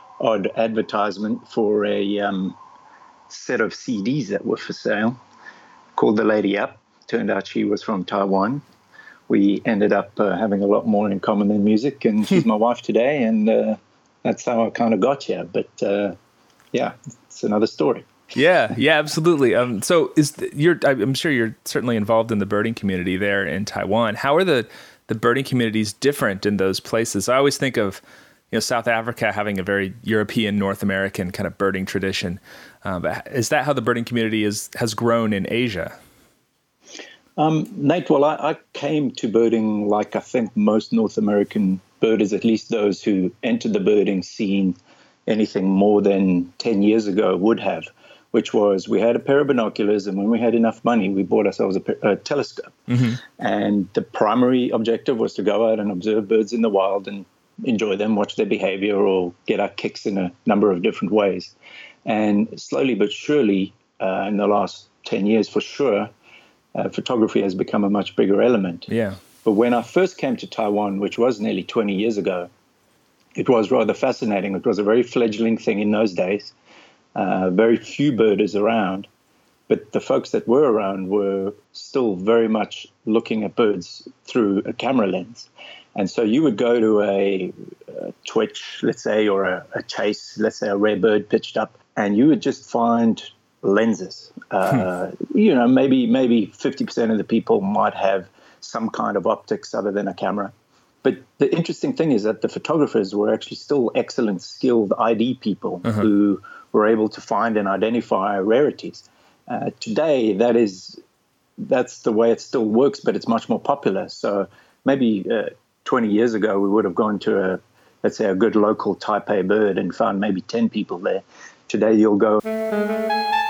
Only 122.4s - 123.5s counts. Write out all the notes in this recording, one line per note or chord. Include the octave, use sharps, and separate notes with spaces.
A3
G#3
A3
G#5
A5